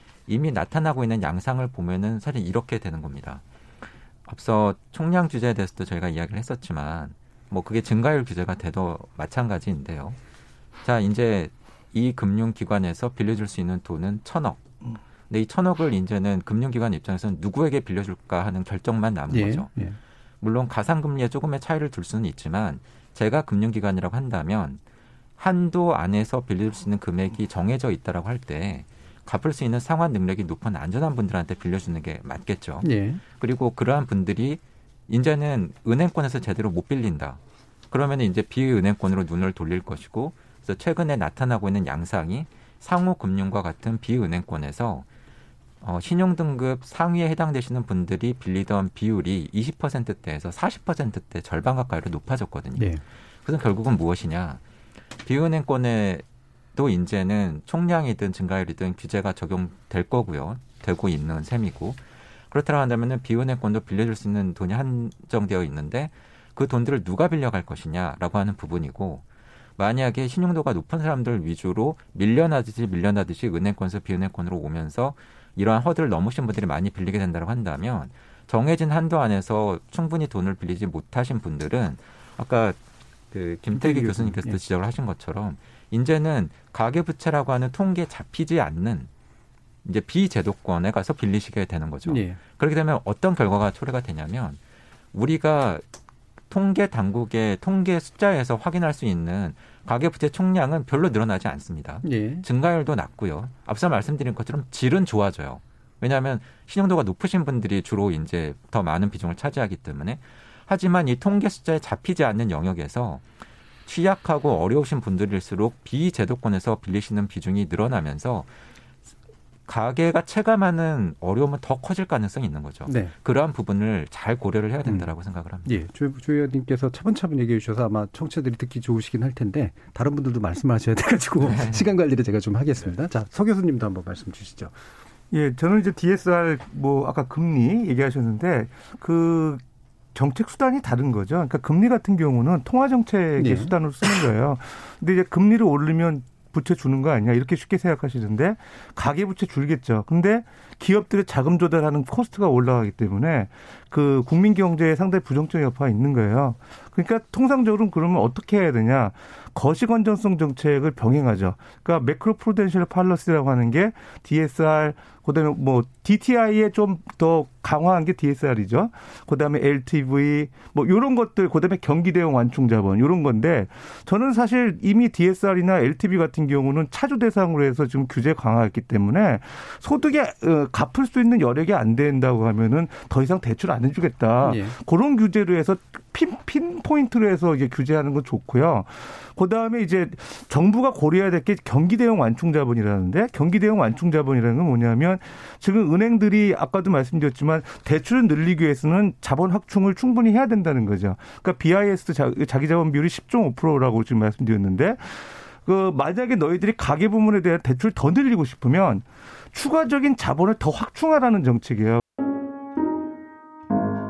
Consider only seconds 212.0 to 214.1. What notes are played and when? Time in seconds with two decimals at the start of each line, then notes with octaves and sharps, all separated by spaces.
212.19 C#4
212.77 D#4
213.70 G#1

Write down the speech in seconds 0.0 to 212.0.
이미 나타나고 있는 양상을 보면은 사실 이렇게 되는 겁니다. 앞서 총량 규제에 대해서도 저희가 이야기를 했었지만 뭐 그게 증가율 규제가 돼도 마찬가지인데요. 자, 이제 이 금융기관에서 빌려줄 수 있는 돈은 천억. 근데 이 천억을 이제는 금융기관 입장에서는 누구에게 빌려줄까 하는 결정만 남은 예, 거죠. 예. 물론 가상금리에 조금의 차이를 둘 수는 있지만 제가 금융기관이라고 한다면 한도 안에서 빌릴 수 있는 금액이 정해져 있다라고 할 때 갚을 수 있는 상환 능력이 높은 안전한 분들한테 빌려주는 게 맞겠죠. 예. 그리고 그러한 분들이 이제는 은행권에서 제대로 못 빌린다. 그러면 이제 비은행권으로 눈을 돌릴 것이고 그래서 최근에 나타나고 있는 양상이 상호금융과 같은 비은행권에서 어, 신용등급 상위에 해당되시는 분들이 빌리던 비율이 20%대에서 40%대 절반 가까이로 높아졌거든요. 네. 그래서 결국은 무엇이냐. 비은행권에도 이제는 총량이든 증가율이든 규제가 적용될 거고요. 되고 있는 셈이고 그렇다고 한다면은 비은행권도 빌려줄 수 있는 돈이 한정되어 있는데 그 돈들을 누가 빌려갈 것이냐라고 하는 부분이고 만약에 신용도가 높은 사람들 위주로 밀려나듯이 밀려나듯이 은행권에서 비은행권으로 오면서 이러한 허들을 넘으신 분들이 많이 빌리게 된다고 한다면 정해진 한도 안에서 충분히 돈을 빌리지 못하신 분들은 아까 그 김태기 교수님께서도 예. 지적을 하신 것처럼 이제는 가계부채라고 하는 통계에 잡히지 않는 이제 비제도권에 가서 빌리시게 되는 거죠. 예. 그렇게 되면 어떤 결과가 초래가 되냐면 우리가 통계 당국의 통계 숫자에서 확인할 수 있는 가계부채 총량은 별로 늘어나지 않습니다. 예. 증가율도 낮고요. 앞서 말씀드린 것처럼 질은 좋아져요. 왜냐하면 신용도가 높으신 분들이 주로 이제 더 많은 비중을 차지하기 때문에 하지만 이 통계 숫자에 잡히지 않는 영역에서 취약하고 어려우신 분들일수록 비제도권에서 빌리시는 비중이 늘어나면서 가계가 체감하는 어려움은 더 커질 가능성이 있는 거죠. 네. 그러한 부분을 잘 고려를 해야 된다라고 음. 생각을 합니다. 예, 조, 조 의원님께서 차분차분 얘기해 주셔서 아마 청취자들이 듣기 좋으시긴 할 텐데 다른 분들도 말씀하셔야 돼가지고 네. 시간 관리를 제가 좀 하겠습니다. 자, 서 교수님도 한번 말씀 주시죠. 예, 저는 이제 DSR 뭐 아까 금리 얘기하셨는데 그 정책 수단이 다른 거죠. 그러니까 금리 같은 경우는 통화 정책의 네. 수단으로 쓰는 거예요. 근데 이제 금리를 오르면 부채 주는 거 아니야 이렇게 쉽게 생각하시는데 가계 부채 줄겠죠. 근데 기업들의 자금 조달하는 코스트가 올라가기 때문에 그 국민 경제에 상당히 부정적 여파가 있는 거예요. 그러니까 통상적으로는 그러면 어떻게 해야 되냐? 거시 건전성 정책을 병행하죠. 그러니까 매크로 프로덴셜 팔러스라고 하는 게 DSR 그다음에 뭐 DTI에 좀 더 강화한 게 DSR이죠. 그다음에 LTV 뭐 요런 것들 그다음에 경기 대응 완충 자본 요런 건데 저는 사실 이미 DSR이나 LTV 같은 경우는 차주 대상으로 해서 지금 규제 강화했기 때문에 소득에 어, 갚을 수 있는 여력이 안 된다고 하면은 더 이상 대출 안 해주겠다. 예. 그런 규제로 해서 핀, 핀 포인트로 해서 이제 규제하는 건 좋고요. 그 다음에 이제 정부가 고려해야 될 게 경기 대응 완충 자본이라는데 경기 대응 완충 자본이라는 건 뭐냐면 지금 은행들이 아까도 말씀드렸지만 대출을 늘리기 위해서는 자본 확충을 충분히 해야 된다는 거죠. 그러니까 BIS 자기 자본 비율이 10.5%라고 지금 말씀드렸는데 그 만약에 너희들이 가계 부문에 대한 대출 더 늘리고 싶으면 추가적인 자본을 더 확충하라는 정책이에요.